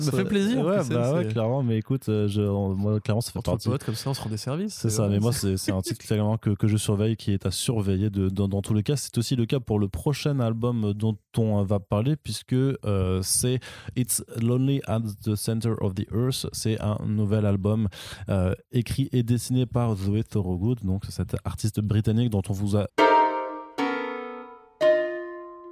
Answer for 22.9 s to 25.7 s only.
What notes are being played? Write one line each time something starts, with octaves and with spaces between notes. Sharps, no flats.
D#4 G4 A4 A#4 C5 E5
B3 C#4 A4 A#4
F4 D#5